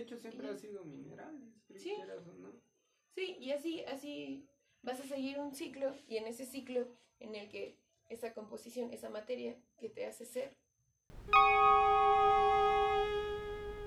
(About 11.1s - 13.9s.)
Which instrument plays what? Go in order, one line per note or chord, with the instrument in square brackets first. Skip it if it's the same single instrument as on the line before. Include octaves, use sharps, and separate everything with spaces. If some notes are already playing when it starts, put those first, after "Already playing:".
[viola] G#4 [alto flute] G5 [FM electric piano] C#6 D#6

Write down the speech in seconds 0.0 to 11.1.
hecho siempre Y- ha sido minerales, Sí. o no. Sí, y así, así vas a seguir un ciclo y en ese ciclo en el que esa composición, esa materia que te hace ser,